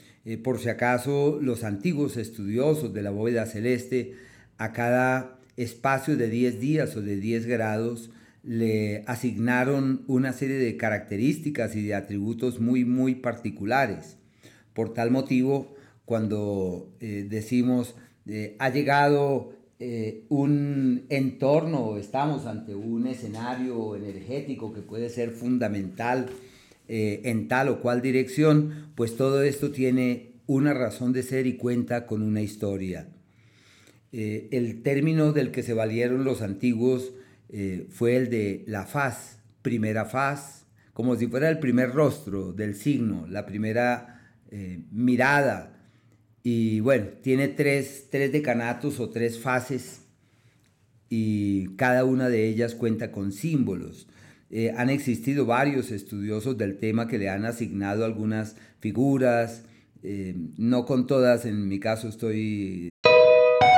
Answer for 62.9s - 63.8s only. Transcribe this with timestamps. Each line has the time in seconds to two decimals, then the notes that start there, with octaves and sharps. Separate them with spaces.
63.05 B4 D#5
63.62 F#5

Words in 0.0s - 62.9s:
Eh, por si acaso los antiguos estudiosos de la bóveda celeste a cada espacio de 10 días o de 10 grados le asignaron una serie de características y de atributos muy, muy particulares. Por tal motivo, cuando eh, decimos eh, ha llegado eh, un entorno, estamos ante un escenario energético que puede ser fundamental en tal o cual dirección, pues todo esto tiene una razón de ser y cuenta con una historia. el término del que se valieron los antiguos eh, fue el de la faz, primera faz, como si fuera el primer rostro del signo, la primera eh, mirada. Y bueno, tiene tres, tres decanatos o tres fases y cada una de ellas cuenta con símbolos. Eh, han existido varios estudiosos del tema que le han asignado algunas figuras, no con todas, en mi caso estoy